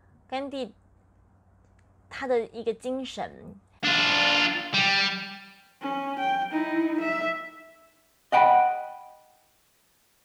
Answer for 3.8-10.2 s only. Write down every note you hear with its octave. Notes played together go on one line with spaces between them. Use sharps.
D4 F4
G3
C#4
G5
D#4 E4
E5
D#5 F#5 G5 B5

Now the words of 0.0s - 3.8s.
甘地他的一个精神。